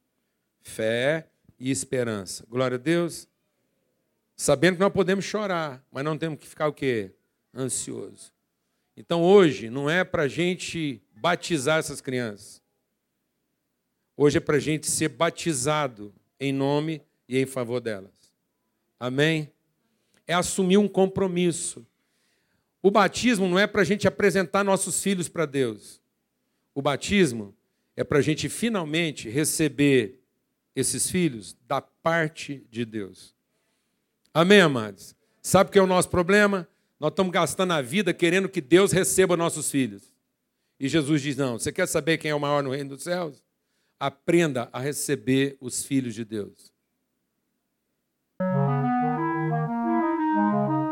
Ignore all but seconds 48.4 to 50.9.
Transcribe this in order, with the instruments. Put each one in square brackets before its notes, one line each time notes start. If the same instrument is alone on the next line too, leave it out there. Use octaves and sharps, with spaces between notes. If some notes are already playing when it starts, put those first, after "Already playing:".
Already playing: [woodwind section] F#3
C#3
B3
B3
D#3
E4
D#3
A#3
A#3
E4
D#4
D#4
G#3
C#3
D#4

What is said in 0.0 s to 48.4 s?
fé e esperança. Glória a Deus. Sabendo que nós podemos chorar, mas não temos que ficar o quê? Ansioso. Então hoje não é para a gente batizar essas crianças. Hoje é para a gente ser batizado em nome e em favor delas. Amém? É assumir um compromisso o batismo não é para a gente apresentar nossos filhos para Deus. O batismo é para a gente finalmente receber esses filhos da parte de Deus. Amém, amados? Sabe o que é o nosso problema? Nós estamos gastando a vida querendo que Deus receba nossos filhos. E Jesus diz: Não, você quer saber quem é o maior no reino dos céus? Aprenda a receber os filhos de Deus.